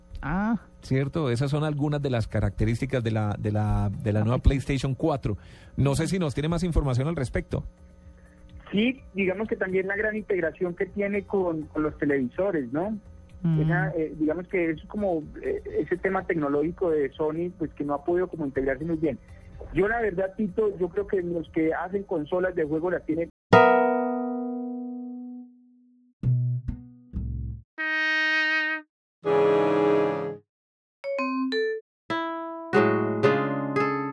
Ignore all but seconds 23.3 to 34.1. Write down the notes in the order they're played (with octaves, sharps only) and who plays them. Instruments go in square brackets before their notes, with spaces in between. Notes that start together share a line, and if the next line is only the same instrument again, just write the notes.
[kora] B3 A#4 E5
[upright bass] B2
B3
C2 A2
[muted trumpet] D#4
[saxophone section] G#2 C#3 E3 D4 D#4 G#4
[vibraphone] C#5
C4
A4
[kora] E4
A2 F#3 G#3 F#4
C#3 G#3 D4 F4
G#4 A4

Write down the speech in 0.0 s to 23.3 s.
Ah, ¿Cierto? Esas son algunas de las características de la, de la, de la nueva PlayStation 4. No sé si nos tiene más información al respecto. Sí, digamos que también la gran integración que tiene con, con los televisores, ¿no? mm, Esa, eh, digamos que es como eh, ese tema tecnológico de Sony, pues que no ha podido como integrarse muy bien. Yo la verdad, Tito, yo creo que los que hacen consolas de juego la tienen